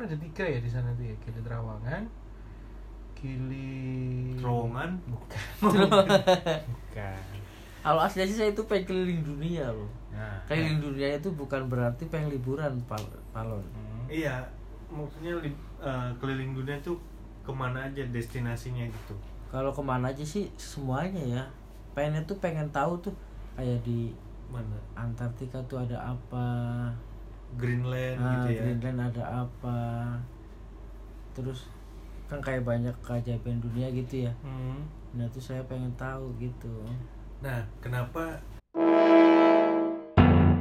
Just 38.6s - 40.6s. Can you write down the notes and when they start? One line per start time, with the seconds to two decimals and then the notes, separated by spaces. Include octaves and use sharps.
38.76 D#2 G#3 E4
40.17 G1 F2 B3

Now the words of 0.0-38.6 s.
ada tiga ya di sana tuh ya Gili Trawangan Gili Terowongan Bukan. Bukan. Kalau asli sih saya itu pengen keliling dunia loh. Nah. Keliling dunia itu bukan berarti pengen liburan Pal- Palon. Hmm. iya maksudnya li- eh, keliling dunia tuh ke mana aja destinasinya gitu Kalau ke mana aja sih semuanya ya. Pengen tuh pengen tahu tuh kayak di mana Antartika tuh ada apa, Greenland ah, gitu ya Greenland ada apa. Terus kan kayak banyak keajaiban dunia gitu ya. Hmm. Nah tuh saya pengen tahu gitu. Nah kenapa